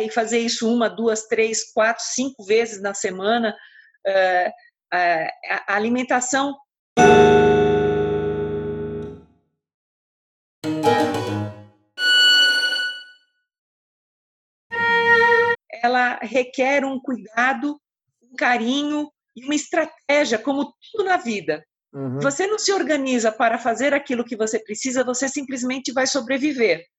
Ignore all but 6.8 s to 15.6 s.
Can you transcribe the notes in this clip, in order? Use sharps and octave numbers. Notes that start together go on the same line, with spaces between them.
A#1 D#2 G#2 F#5 A5
D#3
B3 A#4 D#5 E5 G5 G#5
G2 B2 D4
F#4 B4
G#2
F#6
A#4